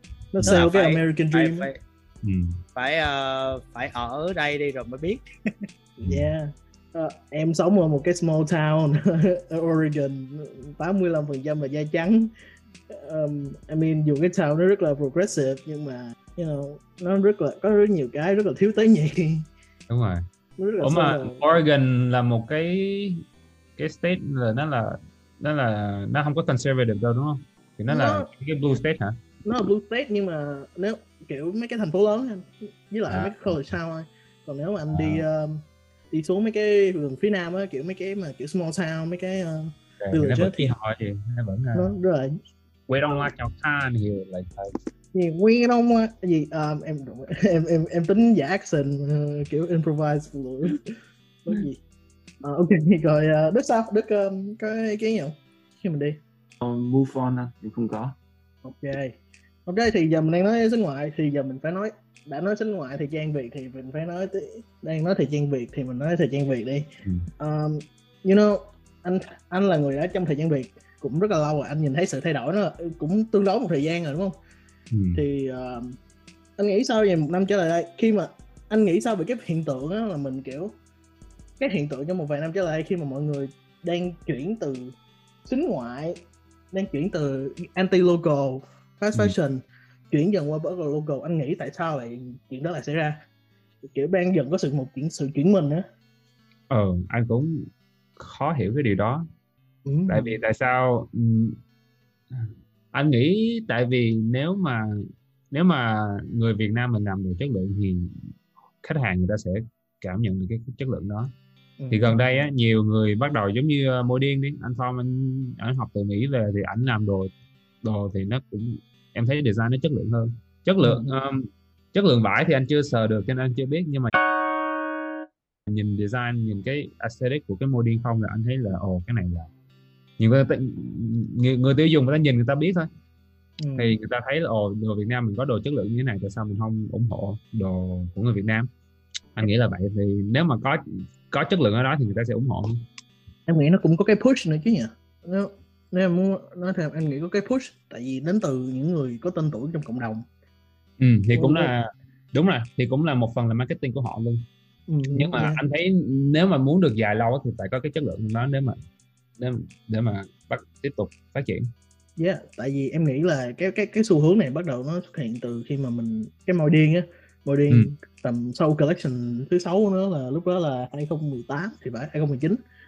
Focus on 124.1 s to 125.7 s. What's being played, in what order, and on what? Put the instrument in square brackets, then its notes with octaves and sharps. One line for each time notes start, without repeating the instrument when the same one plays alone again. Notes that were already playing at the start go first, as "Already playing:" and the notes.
[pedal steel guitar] D#4 C#5 F#5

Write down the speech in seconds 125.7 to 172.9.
nhìn design nhìn cái aesthetic của cái môi điên không là anh thấy là ồ cái này là nhiều người, người, người tiêu dùng người ta nhìn người ta biết thôi. Ừ. thì người ta thấy là ồ đồ Việt Nam mình có đồ chất lượng như thế này tại sao mình không ủng hộ đồ của người Việt Nam? Anh nghĩ là vậy thì nếu mà có có chất lượng ở đó thì người ta sẽ ủng hộ em nghĩ nó cũng có cái push nữa chứ nhỉ? Nếu nếu em muốn nói thêm em nghĩ có cái push tại vì đến từ những người có tên tuổi trong cộng đồng. Ừ, thì cũng là đúng rồi thì cũng là một phần là marketing của họ luôn. Ừ, nhưng mà yeah. anh thấy nếu mà muốn được dài lâu thì phải có cái chất lượng đó nếu mà để, để mà bắt tiếp tục phát triển. Yeah, tại vì em nghĩ là cái cái cái xu hướng này bắt đầu nó xuất hiện từ khi mà mình cái màu điên á, màu điên Ừ. tầm sau collection thứ sáu của nó là lúc đó là 2018 thì phải 2019